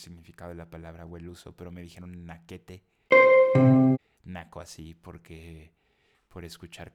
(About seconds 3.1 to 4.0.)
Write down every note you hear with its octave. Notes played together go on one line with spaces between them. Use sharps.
C5
C3